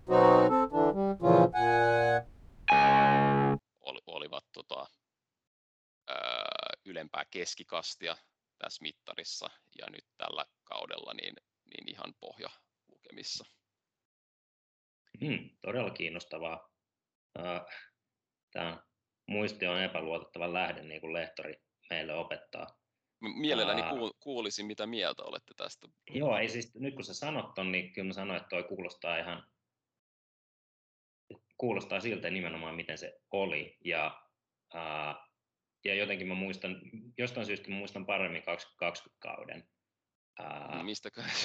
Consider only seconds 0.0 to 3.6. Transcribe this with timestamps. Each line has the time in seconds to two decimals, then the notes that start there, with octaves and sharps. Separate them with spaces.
0.09 B2 F#3 C4 D#4 F#4
0.49 C4 A4
0.72 D3 E3 D4
0.93 G3
1.22 A#2 C#3 E3 F3 C#4 F4
1.54 A#2 F#5 G#5
2.70 C#2 G#5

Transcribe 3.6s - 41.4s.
ol, olivat tota, ö, ylempää keskikastia tässä mittarissa ja nyt tällä kaudella niin niin ihan pohja lukemissa. Hmm, todella kiinnostavaa. Tämä muisti on epäluotettava lähde, niin kuin lehtori meille opettaa. Mielelläni kuulisin, mitä mieltä olette tästä. Joo, ei siis, nyt kun sä sanot ton, niin kyllä mä sanoin, että toi kuulostaa ihan kuulostaa siltä nimenomaan, miten se oli. Ja, ää, ja jotenkin mä muistan, jostain syystä mä muistan paremmin 2020 kauden. Ää, Mistäkään